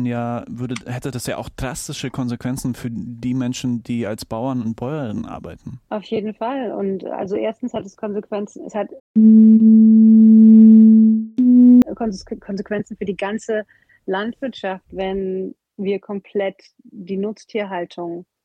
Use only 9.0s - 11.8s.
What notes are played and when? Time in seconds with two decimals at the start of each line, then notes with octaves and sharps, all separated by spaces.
9.16 A3
9.60 A3
11.39 B3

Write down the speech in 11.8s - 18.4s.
Konsequenzen für die ganze Landwirtschaft, wenn wir komplett die Nutztierhaltung